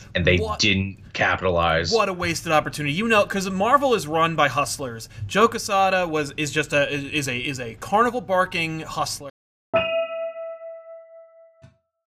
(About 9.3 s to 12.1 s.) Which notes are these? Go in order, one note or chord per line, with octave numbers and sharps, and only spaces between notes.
E5 E6 D#7 F7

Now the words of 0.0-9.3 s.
And they What- didn't capitalize. What a wasted opportunity. You know, because Marvel is run by hustlers. Joe Quesada was is just a is a is a carnival barking hustler.